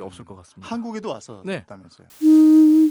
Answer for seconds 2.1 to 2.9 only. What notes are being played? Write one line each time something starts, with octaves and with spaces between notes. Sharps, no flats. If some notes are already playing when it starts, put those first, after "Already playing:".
D#4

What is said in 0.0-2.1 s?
음. 없을 것 같습니다. 한국에도 왔었다면서요?